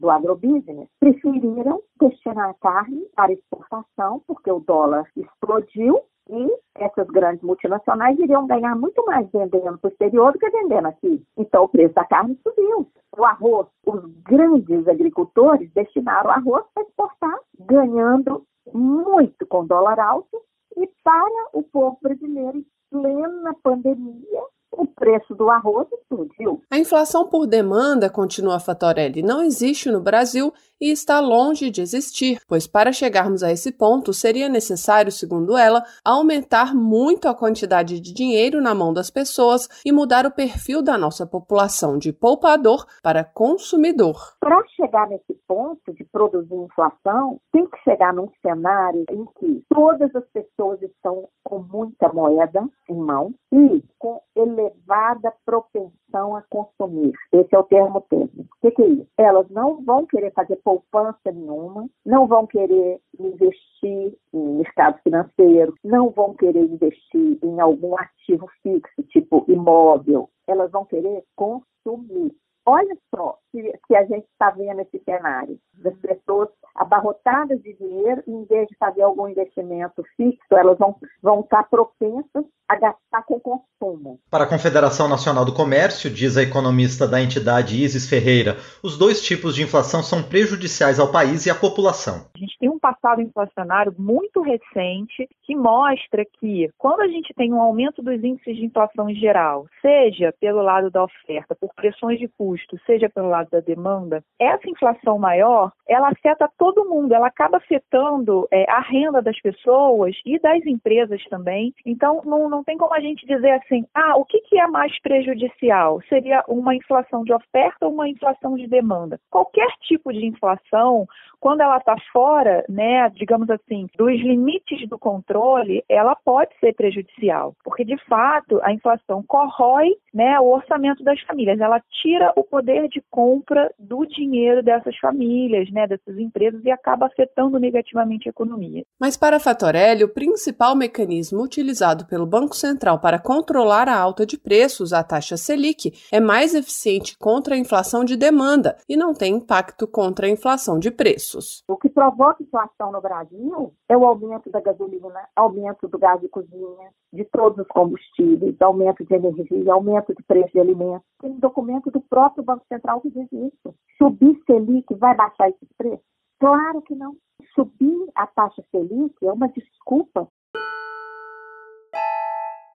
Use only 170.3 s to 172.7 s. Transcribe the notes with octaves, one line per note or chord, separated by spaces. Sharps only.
A4 F#6
E5 G#5 A5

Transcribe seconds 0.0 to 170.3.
do agrobusiness, preferiram destinar carne para exportação, porque o dólar explodiu e essas grandes multinacionais iriam ganhar muito mais vendendo para o exterior do que vendendo aqui. Então o preço da carne subiu. O arroz, os grandes agricultores destinaram o arroz para exportar, ganhando muito com dólar alto e para o povo brasileiro em plena pandemia, o preço do arroz explodiu. A inflação por demanda, continua Fatorelli, não existe no Brasil e está longe de existir, pois para chegarmos a esse ponto seria necessário, segundo ela, aumentar muito a quantidade de dinheiro na mão das pessoas e mudar o perfil da nossa população de poupador para consumidor. Para chegar nesse ponto de produzir inflação, tem que chegar num cenário em que todas as pessoas estão com muita moeda em mão e com elevada propensão a consumir. Esse é o termo técnico. O que, que é isso? Elas não vão querer fazer poupança nenhuma, não vão querer investir em mercado financeiro, não vão querer investir em algum ativo fixo, tipo imóvel. Elas vão querer consumir. Olha só que, que a gente está vendo esse cenário das pessoas abarrotadas de dinheiro, em vez de fazer algum investimento fixo, elas vão, vão estar propensas a gastar com consumo. Para a Confederação Nacional do Comércio, diz a economista da entidade Isis Ferreira, os dois tipos de inflação são prejudiciais ao país e à população. A gente tem um passado inflacionário muito recente que mostra que quando a gente tem um aumento dos índices de inflação em geral, seja pelo lado da oferta, por pressões de custo, seja pelo lado da demanda, essa inflação maior, ela afeta todo mundo, ela acaba afetando é, a renda das pessoas e das empresas também. Então, não, não tem como a gente dizer assim, ah, o que, que é mais prejudicial? Seria uma inflação de oferta ou uma inflação de demanda? Qualquer tipo de inflação, quando ela está fora, né, digamos assim, dos limites do controle, ela pode ser prejudicial, porque de fato a inflação corrói, né, o orçamento das famílias, ela tira o poder de compra do dinheiro dessas famílias, né, dessas empresas e acaba afetando negativamente a economia. Mas para Fatorelli, o principal mecanismo utilizado pelo Banco Central para controlar controlar a alta de preços, a taxa Selic é mais eficiente contra a inflação de demanda e não tem impacto contra a inflação de preços. O que provoca inflação no Brasil é o aumento da gasolina, aumento do gás de cozinha, de todos os combustíveis, aumento de energia, aumento de preço de alimentos. Tem um documento do próprio Banco Central que diz isso. Subir Selic vai baixar esses preços? Claro que não. Subir a taxa Selic é uma desculpa